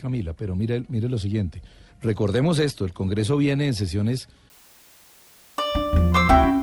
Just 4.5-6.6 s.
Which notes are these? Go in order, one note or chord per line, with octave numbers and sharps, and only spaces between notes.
D5
D4
E2 F3
C5 D6 E6
D2 C4 E4 F#4 G5
C#4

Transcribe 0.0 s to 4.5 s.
Camila, pero mire, mire lo siguiente. Recordemos esto, el Congreso viene en sesiones